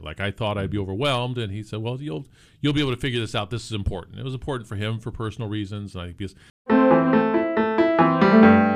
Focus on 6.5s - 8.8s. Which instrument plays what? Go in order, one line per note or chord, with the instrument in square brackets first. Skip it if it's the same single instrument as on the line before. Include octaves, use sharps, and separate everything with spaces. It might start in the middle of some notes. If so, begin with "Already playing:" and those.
[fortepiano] A3 [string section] C4
[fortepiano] E3
A3
E4
A3
E4
[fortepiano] E3 [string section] C4
[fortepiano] G3
[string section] A3
[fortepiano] G2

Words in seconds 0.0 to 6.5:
Like I thought I'd be overwhelmed, and he said, "Well, you'll you'll be able to figure this out. This is important." It was important for him for personal reasons, and I think because